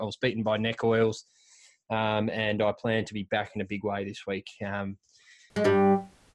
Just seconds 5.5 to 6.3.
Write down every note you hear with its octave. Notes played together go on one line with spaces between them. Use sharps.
G#3
G2 G3